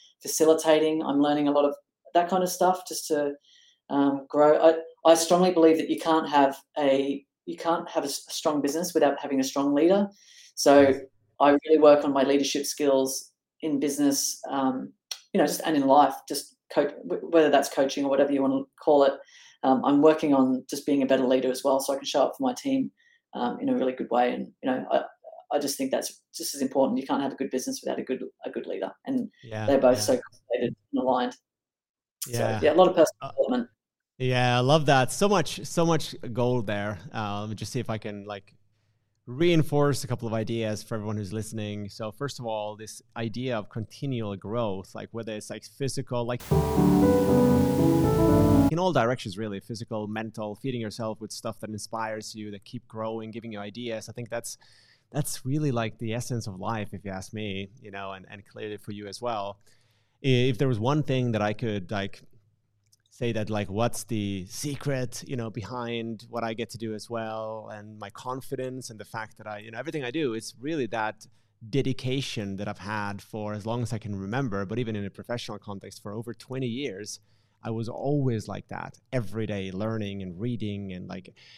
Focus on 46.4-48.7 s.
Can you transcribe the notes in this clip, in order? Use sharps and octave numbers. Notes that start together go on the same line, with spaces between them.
D2 G4
D3 F#3 A3
F#2 B4
C#3 G3 B3
F#2
C#3 E3
A1 A4
E4
G2 D3 A3 D4
C#4